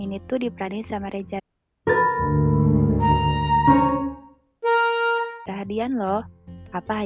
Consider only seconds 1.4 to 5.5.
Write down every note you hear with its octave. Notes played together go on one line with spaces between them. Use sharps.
A#4 B4 A6
D2 G#2
A#5
C#4 C5 C#5
A#4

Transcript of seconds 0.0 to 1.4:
ini tuh diperanin sama Reza